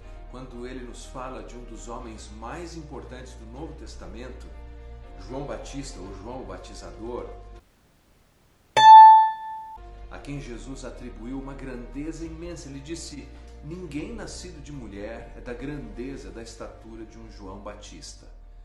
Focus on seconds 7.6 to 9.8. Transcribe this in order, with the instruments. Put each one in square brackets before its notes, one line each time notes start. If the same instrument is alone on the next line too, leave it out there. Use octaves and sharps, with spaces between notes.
[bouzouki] A5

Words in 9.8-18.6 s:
a quem Jesus atribuiu uma grandeza imensa, ele disse: Ninguém nascido de mulher é da grandeza, da estatura de um João Batista.